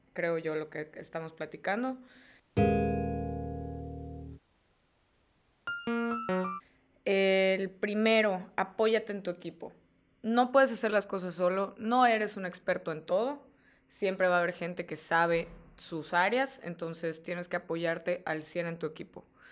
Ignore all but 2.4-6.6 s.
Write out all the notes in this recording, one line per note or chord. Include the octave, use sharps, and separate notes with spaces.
D#1 G#3 A#4 B4 F5
F6
A#3
E6
F#3
D6